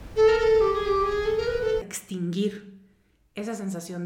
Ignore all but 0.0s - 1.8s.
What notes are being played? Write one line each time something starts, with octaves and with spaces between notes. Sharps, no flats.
A4
A#4
A4
G4
G#4
G4
G#4
A4
A#4
B4
A4